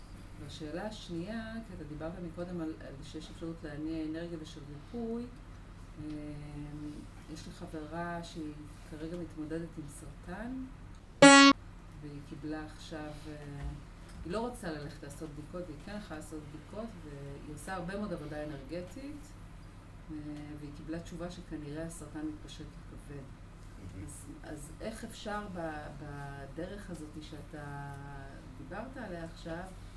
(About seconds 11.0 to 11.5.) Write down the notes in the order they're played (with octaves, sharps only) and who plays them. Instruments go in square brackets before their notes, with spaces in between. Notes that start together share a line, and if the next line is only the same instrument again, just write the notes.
[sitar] C#4